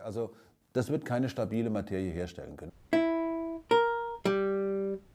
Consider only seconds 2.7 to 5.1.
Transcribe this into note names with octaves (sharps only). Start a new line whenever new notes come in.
E4
A#4
G3